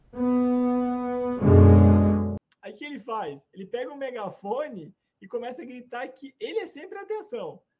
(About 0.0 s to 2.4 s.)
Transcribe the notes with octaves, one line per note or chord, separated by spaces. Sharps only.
B3
F#2 B2 D3 G#3